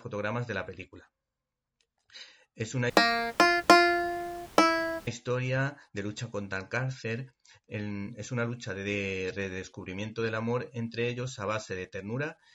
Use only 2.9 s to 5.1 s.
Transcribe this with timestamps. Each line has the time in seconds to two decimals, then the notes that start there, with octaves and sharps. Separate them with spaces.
2.97 A#3
3.40 F4
3.70 F4
4.58 E4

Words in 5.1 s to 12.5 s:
historia de lucha contra el cáncer, es una lucha de redescubrimiento del amor entre ellos a base de ternura